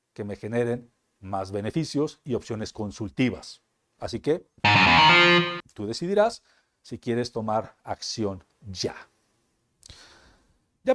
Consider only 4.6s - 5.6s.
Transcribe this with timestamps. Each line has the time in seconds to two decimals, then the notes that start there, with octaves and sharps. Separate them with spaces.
4.65 G#2
4.76 F#2
4.87 E2
4.98 D#3
5.09 F3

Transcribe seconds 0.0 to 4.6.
que me generen más beneficios y opciones consultivas. Así que